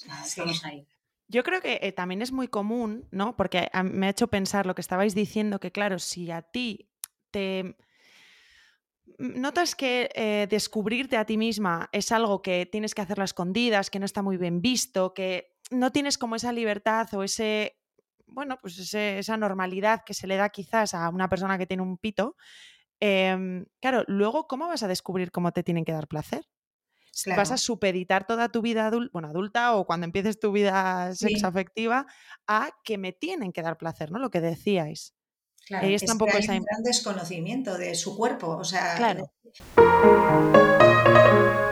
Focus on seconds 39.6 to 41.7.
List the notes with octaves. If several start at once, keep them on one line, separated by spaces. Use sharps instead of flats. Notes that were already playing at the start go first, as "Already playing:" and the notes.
F2 A#4
G#3
D#3
G#3 C#5
A#2 D#5
A#2 C#5
D#5
C#5
G#3